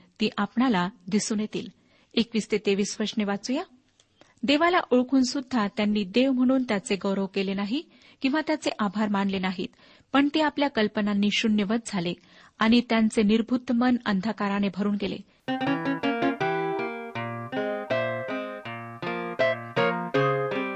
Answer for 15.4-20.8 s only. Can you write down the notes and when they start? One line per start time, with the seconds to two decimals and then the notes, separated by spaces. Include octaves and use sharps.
15.48 C4
15.61 C4
15.67 E3 C#4
15.85 C#4
16.03 A#3 C#4
16.22 C#4 F4
16.40 E3 E4 G4
16.79 A#3
17.15 A#2
17.52 G#3 C4
17.90 A#2 C5 E5
18.28 G#3 C4
18.65 A#2
19.02 F3 A#3
19.39 A#2 C5 E5
19.76 F3 A#3 A#4 C#5
20.14 C#3 G#4 C5
20.51 G3 C4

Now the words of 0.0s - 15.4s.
ती आपणाला दिसून येतील. एकवीस ते तेवीस वचने वाचूया? देवाला ओळखून सुद्धा त्यांनी देव म्हणून त्याचे गौरव केले नाही किंवा त्याचे आभार मानले नाहीत. पण ते आपल्या कल्पनांनी शून्यवत झाले आणि त्यांचे निर्भूत मन अंधकाराने भरून गेले.